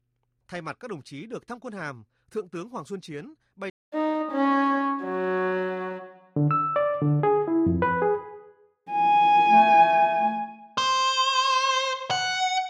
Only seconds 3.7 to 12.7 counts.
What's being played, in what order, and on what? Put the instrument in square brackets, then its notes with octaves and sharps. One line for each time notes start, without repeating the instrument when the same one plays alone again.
[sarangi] D#4
C#4
F#3
[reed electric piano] D3
E6
D5
D3
G#4
E4
F2
B4
G#4
[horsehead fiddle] G#5
[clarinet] A3
[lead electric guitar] C5
F#5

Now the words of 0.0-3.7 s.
Thay mặt các đồng chí được thăng quân hàm, Thượng tướng Hoàng Xuân Chiến bày